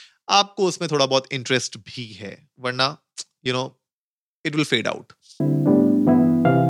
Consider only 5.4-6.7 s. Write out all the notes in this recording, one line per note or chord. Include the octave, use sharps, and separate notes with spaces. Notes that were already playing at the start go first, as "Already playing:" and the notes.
Already playing: D3 G3 C4 E4
A2 G3 B3 D4
G2 E3 B3 E4
C3 E3 F5